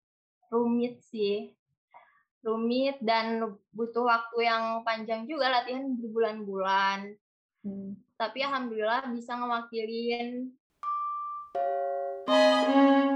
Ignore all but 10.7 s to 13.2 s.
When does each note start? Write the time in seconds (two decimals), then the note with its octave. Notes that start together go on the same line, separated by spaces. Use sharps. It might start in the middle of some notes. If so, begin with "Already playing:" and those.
10.83 D6
11.55 G4 C#5 F5
12.28 C4 D#5 G#5 B5 C6
12.65 C#4